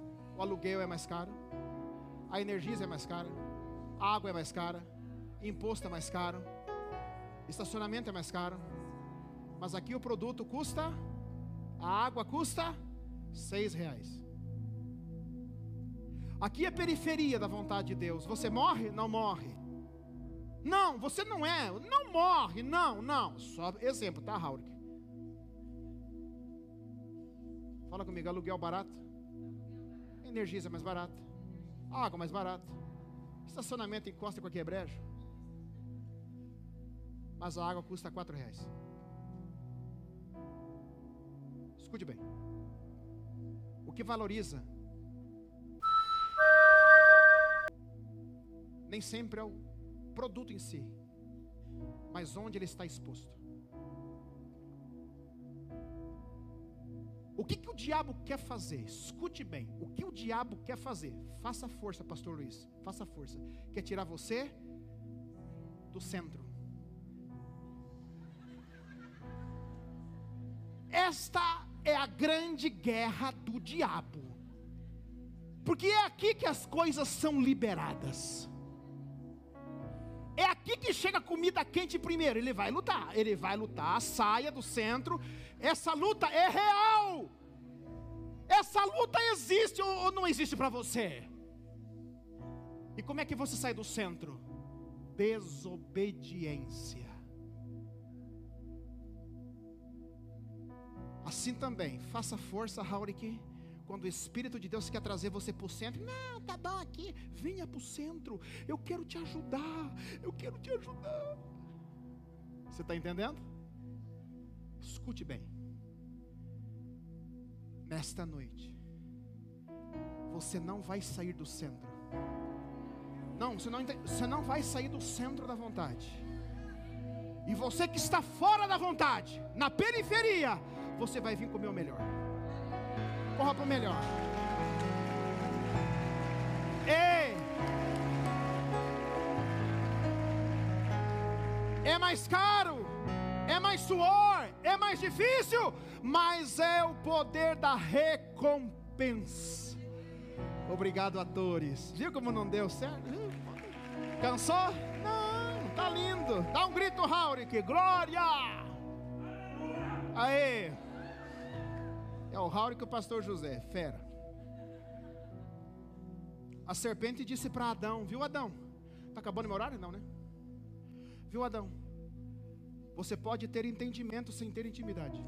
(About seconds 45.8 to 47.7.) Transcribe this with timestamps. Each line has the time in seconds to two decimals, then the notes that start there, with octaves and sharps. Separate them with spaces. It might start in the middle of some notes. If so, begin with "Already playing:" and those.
45.83 E6
46.37 D#5 D6 G6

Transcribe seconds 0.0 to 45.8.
o aluguel é mais caro. A energia é mais cara. A água é mais cara. Imposto é mais caro. Estacionamento é mais caro mas aqui o produto custa, a água custa seis reais. Aqui é periferia da vontade de Deus. Você morre? Não morre. Não, você não é. Não morre, não, não. Só exemplo, tá, Haurik? Fala comigo, aluguel barato. Energia mais barata. Água mais barata. Estacionamento encosta em qualquer brejo. Mas a água custa quatro reais. Escute bem. O que valoriza